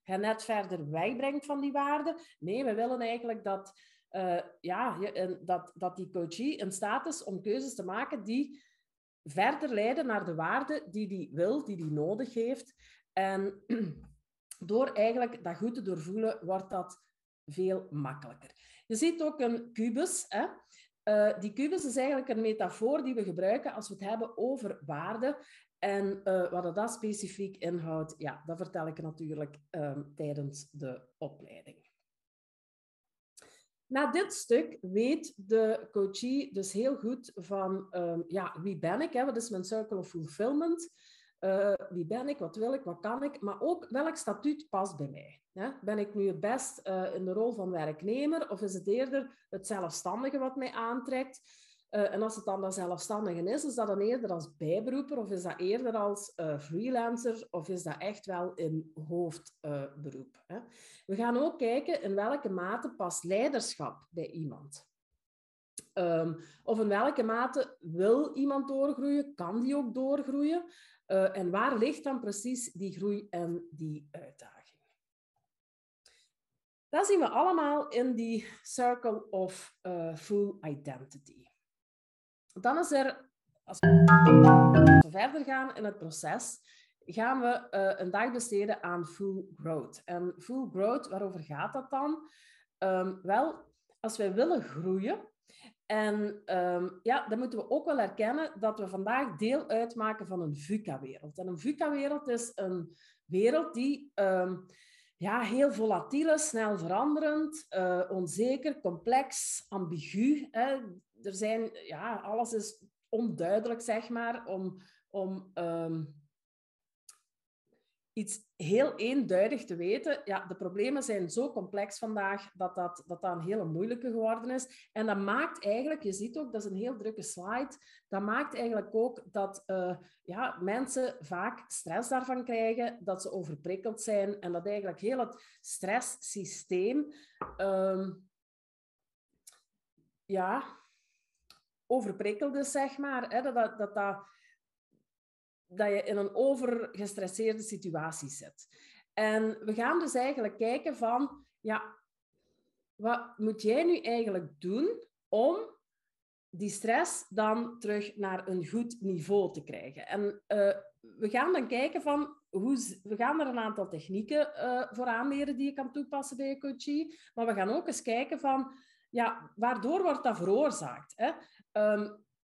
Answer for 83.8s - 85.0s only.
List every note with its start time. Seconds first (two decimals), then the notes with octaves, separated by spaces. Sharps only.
83.83 G2 E3 F3
84.08 A5 D#6 F6 G#6
84.25 C3 B3 D#4 A#4
84.43 F#5 G5 A#5 C#6 F#6
84.74 F#2 D#3 C#4 E4
84.87 G5 G6 G#6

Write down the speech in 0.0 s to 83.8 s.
hen net verder wegbrengt van die waarde. Nee, we willen eigenlijk dat, uh, ja, dat, dat die coachie in staat is om keuzes te maken die verder leiden naar de waarde die die wil, die die nodig heeft. En door eigenlijk dat goed te doorvoelen, wordt dat veel makkelijker. Je ziet ook een kubus. Hè? Uh, die kubus is eigenlijk een metafoor die we gebruiken als we het hebben over waarde. En uh, wat dat specifiek inhoudt, ja, dat vertel ik natuurlijk um, tijdens de opleiding. Na dit stuk weet de coachie dus heel goed van um, ja, wie ben ik, hè? wat is mijn circle of fulfillment, uh, wie ben ik, wat wil ik, wat kan ik, maar ook welk statuut past bij mij. Ben ik nu het best uh, in de rol van werknemer of is het eerder het zelfstandige wat mij aantrekt? Uh, en als het dan dat zelfstandige is, is dat dan eerder als bijberoeper of is dat eerder als freelancer of is dat echt wel in hoofdberoep? We gaan ook kijken in welke mate past leiderschap bij iemand. Um, of in welke mate wil iemand doorgroeien? Kan die ook doorgroeien? Uh, en waar ligt dan precies die groei en die uitdaging? Dat zien we allemaal in die Circle of uh, Full Identity. Dan is er, als